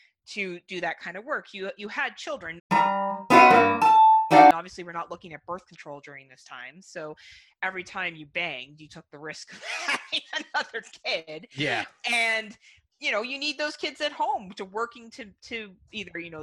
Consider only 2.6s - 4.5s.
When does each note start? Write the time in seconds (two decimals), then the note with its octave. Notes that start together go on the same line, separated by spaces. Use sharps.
2.71 G3 A#5
3.30 B3 C#4 F4 F#4 D#5
3.50 G2 A#3
3.82 A5
4.31 D4 D#4 F#4 D5 F5